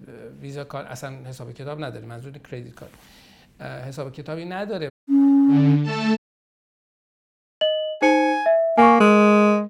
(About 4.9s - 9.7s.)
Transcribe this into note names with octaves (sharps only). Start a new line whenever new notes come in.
C#4
D3
A3 A4 A5
D#5 F#7
D#4 C5 G#5 C#7
E5
A#3 G#5 C#6
G#3 A#4